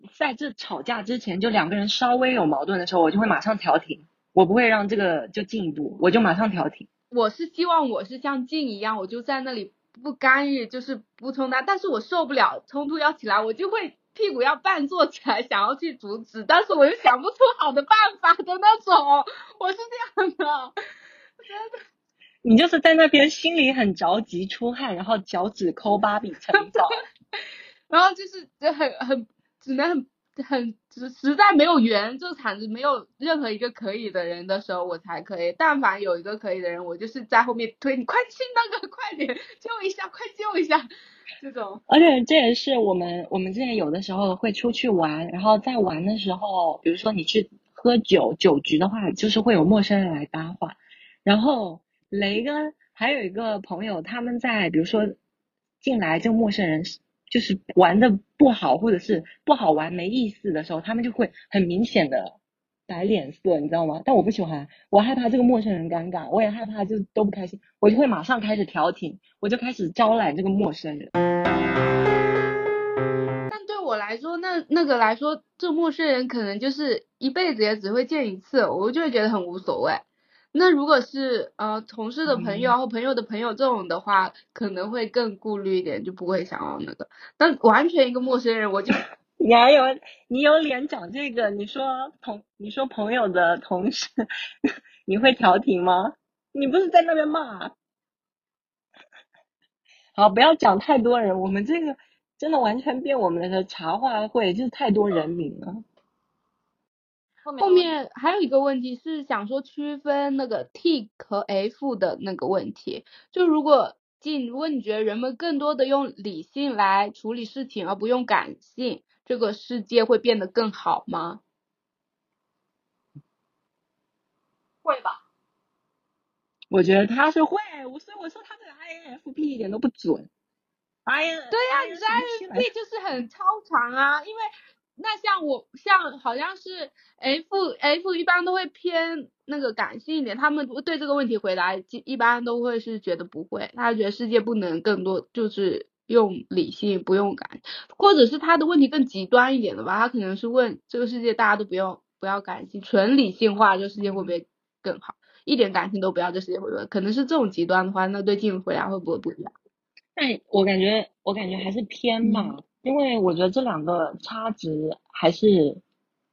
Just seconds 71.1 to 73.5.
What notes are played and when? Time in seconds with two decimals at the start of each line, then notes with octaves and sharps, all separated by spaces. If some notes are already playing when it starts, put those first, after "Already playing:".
71.14 F3
71.45 C2
71.76 C3
72.06 G#4
72.35 G#4
72.66 G#4
72.97 C3
73.27 C3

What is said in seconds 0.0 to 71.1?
在这吵架之前，就两个人稍微有矛盾的时候，我就会马上调停，我不会让这个就进一步，我就马上调停。我是希望我是像静一样，我就在那里不干预，就是不冲他，但是我受不了冲突要起来，我就会屁股要半坐起来，想要去阻止，但是我又想不出好的办法的那种，我是这样的。你就是在那边心里很着急，出汗，然后脚趾抠芭比城堡。然后就是就很很只能很很实实在没有缘，这场子没有任何一个可以的人的时候，我才可以。但凡有一个可以的人，我就是在后面推你，快亲那个， 快点救一下，快救一下，这种。而且这也是我们我们之前有的时候会出去玩，然后在玩的时候，比如说你去喝酒酒局的话，就是会有陌生人来搭话。然后雷跟还有一个朋友，他们在比如说进来就陌生人就是玩的不好，或者是不好玩没意思的时候，他们就会很明显的摆脸色，你知道吗？但我不喜欢，我害怕这个陌生人尴尬，我也害怕就都不开心，我就会马上开始调停，我就开始招揽这个陌生人。